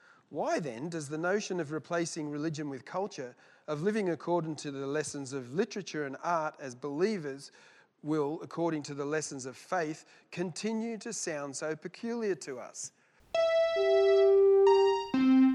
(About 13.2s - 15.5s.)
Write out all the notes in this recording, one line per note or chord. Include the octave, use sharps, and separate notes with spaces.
E5
G4
A#5
C4